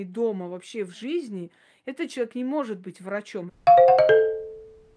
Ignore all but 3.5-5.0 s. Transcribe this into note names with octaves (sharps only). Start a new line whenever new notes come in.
F5
C5
F#5
D#5
A4